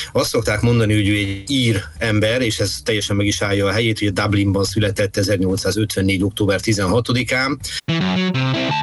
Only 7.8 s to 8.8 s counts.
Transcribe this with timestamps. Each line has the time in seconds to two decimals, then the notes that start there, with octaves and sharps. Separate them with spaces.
7.89 E3
8.01 F#2
8.16 F#3
8.34 C3
8.54 C4 E4
8.69 D2 A5